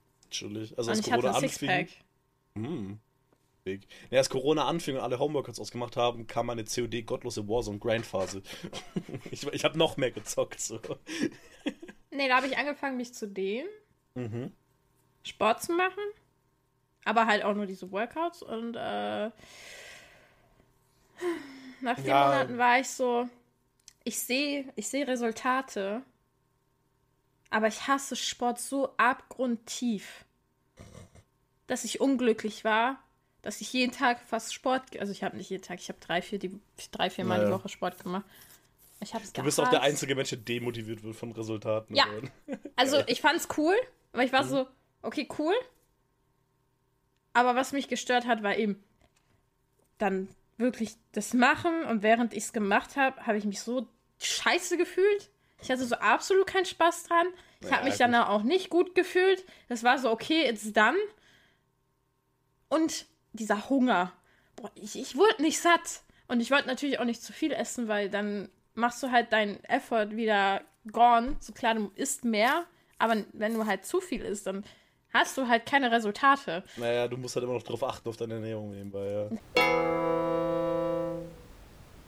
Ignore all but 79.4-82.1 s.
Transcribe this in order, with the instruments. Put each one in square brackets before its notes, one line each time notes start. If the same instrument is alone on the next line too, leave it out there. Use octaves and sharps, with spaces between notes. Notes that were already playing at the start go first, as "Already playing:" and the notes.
[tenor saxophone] E3 [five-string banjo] B3 G#4 A4 [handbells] B4 C7 [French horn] C5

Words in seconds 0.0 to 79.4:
Chillig. Also Und als ich hatte Corona ein anfing. Sixpack. Hm. Big. Ja, als Corona anfing und alle Homeworkouts ausgemacht haben, kam meine COD gottlose Warzone Grindphase. ich ich habe noch mehr gezockt. So. Nee, da habe ich angefangen, mich zu dehnen, Mhm. Sport zu machen. Aber halt auch nur diese Workouts. Und äh, nach vier Ja. Monaten war ich so, ich sehe ich sehe Resultate, aber ich hasse Sport so abgrundtief, dass ich unglücklich war, dass ich jeden Tag fast Sport, also ich habe nicht jeden Tag, ich habe drei, vier, die, drei, vier Mal die Naja. Woche Sport gemacht. Ich hab's Du bist auch der einzige Mensch, der demotiviert wird von Resultaten. Ja. Also ich fand's cool, aber ich war so, okay, cool. Aber was mich gestört hat, war eben dann wirklich das Machen und während ich es gemacht habe, habe ich mich so scheiße gefühlt. Ich hatte so absolut keinen Spaß dran. Ich Ja, habe mich dann auch nicht gut gefühlt. Das war so, okay, it's done. Und dieser Hunger. Boah, ich, ich wurde nicht satt. Und ich wollte natürlich auch nicht zu viel essen, weil dann machst du halt deinen Effort wieder gone. So klar, du isst mehr, aber wenn du halt zu viel isst, dann hast du halt keine Resultate. Naja, du musst halt immer noch drauf achten, auf deine Ernährung nebenbei.